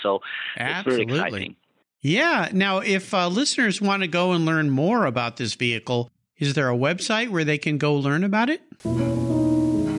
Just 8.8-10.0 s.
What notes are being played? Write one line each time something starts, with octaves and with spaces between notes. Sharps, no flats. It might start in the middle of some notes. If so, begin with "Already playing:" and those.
E2 B2 A#3 E4
C#4
C#4
D#4
D#3 G#3